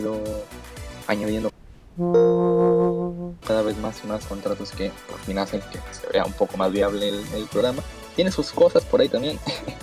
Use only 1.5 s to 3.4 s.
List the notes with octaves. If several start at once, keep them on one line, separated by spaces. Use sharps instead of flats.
F3
A#4